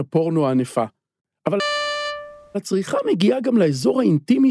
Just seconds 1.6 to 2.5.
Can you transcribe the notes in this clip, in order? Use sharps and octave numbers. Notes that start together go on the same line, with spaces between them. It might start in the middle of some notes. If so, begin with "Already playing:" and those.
Already playing: D5